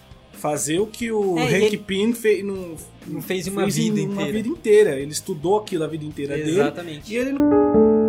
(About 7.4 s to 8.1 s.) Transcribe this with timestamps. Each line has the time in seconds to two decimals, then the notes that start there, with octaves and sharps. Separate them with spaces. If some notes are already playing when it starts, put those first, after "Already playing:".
Already playing: D4
7.51 G#4
7.74 A3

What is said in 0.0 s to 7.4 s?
fazer o que o É, Hank ele- Pym fez, não, Não fez uma vida em uma inteira. vida inteira. Ele estudou aquilo a vida inteira dele. Exatamente. E ele não